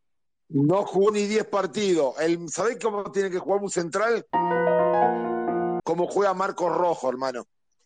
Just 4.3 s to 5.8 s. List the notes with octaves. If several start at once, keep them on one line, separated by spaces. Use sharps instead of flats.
F3 A#5
B4
F3
D#5
F4
G#5
A#3 F#5
F4
F3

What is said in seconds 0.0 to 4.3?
No jugó ni 10 partidos. El, ¿Sabés cómo tiene que jugar un central?